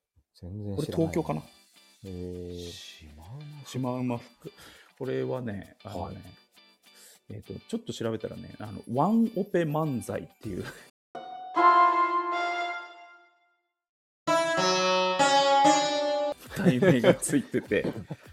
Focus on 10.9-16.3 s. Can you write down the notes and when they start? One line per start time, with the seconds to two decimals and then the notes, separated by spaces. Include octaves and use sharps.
11.15 F#5
11.56 E4 F4 A5 C6
12.33 F5
14.27 E4
14.57 F#3
15.19 C#4
15.64 D4